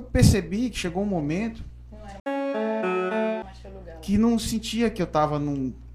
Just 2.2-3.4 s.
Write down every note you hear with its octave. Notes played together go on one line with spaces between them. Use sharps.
C#4
A3
F#3
A3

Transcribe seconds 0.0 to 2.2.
percebi que chegou um momento